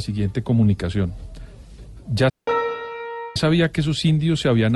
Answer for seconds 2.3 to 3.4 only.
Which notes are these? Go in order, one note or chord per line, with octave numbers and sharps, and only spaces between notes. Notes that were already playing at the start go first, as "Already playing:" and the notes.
A#4 E6 A#6